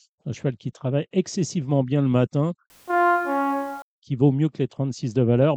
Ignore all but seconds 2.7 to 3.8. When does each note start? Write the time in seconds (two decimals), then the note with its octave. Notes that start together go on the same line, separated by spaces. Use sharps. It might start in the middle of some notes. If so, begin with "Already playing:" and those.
2.89 F4
3.26 C#4